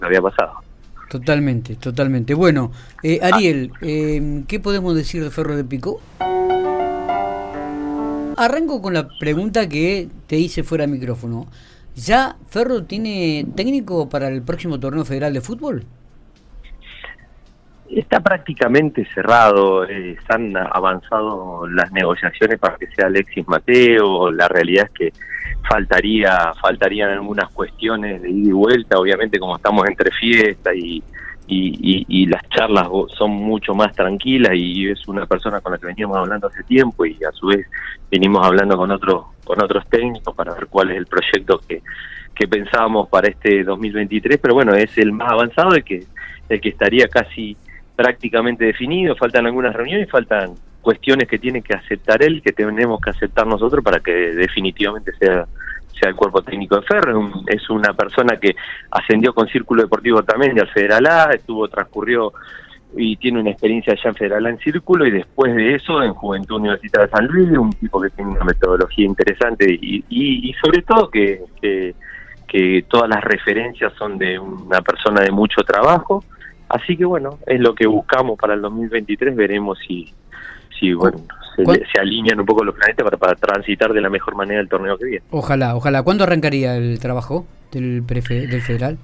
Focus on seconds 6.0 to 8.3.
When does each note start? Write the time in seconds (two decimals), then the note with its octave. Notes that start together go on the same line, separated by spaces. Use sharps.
6.20 F#3 F#5
6.50 F#5
6.64 D4
6.79 F5
7.09 G3 F5
7.53 D3
7.98 A3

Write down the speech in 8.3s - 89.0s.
Arranco con la pregunta que te hice fuera de micrófono. ¿Ya Ferro tiene técnico para el próximo torneo federal de fútbol? Está prácticamente cerrado, eh, están avanzado las negociaciones para que sea Alexis Mateo, la realidad es que faltaría faltarían algunas cuestiones de ida y vuelta, obviamente como estamos entre fiesta y, y, las charlas son mucho más tranquilas y es una persona con la que veníamos hablando hace tiempo y a su vez venimos hablando con otros con otros técnicos para ver cuál es el proyecto que, que pensábamos para este 2023, pero bueno, es el más avanzado, el que el que estaría casi prácticamente definido, faltan algunas reuniones, faltan cuestiones que tiene que aceptar él, que tenemos que aceptar nosotros para que definitivamente sea sea el cuerpo técnico de Ferro, es, una persona que ascendió con Círculo Deportivo también al Federal A, estuvo, transcurrió y tiene una experiencia allá en Federal en Círculo y después de eso en Juventud Universitaria de San Luis, un tipo que tiene una metodología interesante y, y, sobre todo que, que todas las referencias son de una persona de mucho trabajo, Así que bueno, es lo que buscamos para el 2023, veremos si, si bueno, se, alinean un poco los planetas para, para, transitar de la mejor manera el torneo que viene. Ojalá, ojalá. ¿Cuándo arrancaría el trabajo del, del federal?